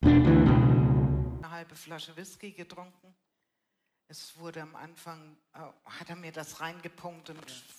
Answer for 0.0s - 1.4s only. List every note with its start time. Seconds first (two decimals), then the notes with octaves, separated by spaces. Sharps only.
0.03 E1 B2 C#4 D4
0.25 D2 E3
0.46 C#2 B2